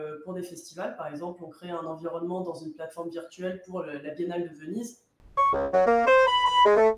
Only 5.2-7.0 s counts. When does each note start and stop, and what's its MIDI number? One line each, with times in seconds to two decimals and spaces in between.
5.37 5.50 85
5.53 5.65 37
5.73 5.83 54
5.86 6.02 58
6.06 6.25 72
6.27 6.42 83
6.46 6.62 83
6.65 6.73 56
6.77 6.88 57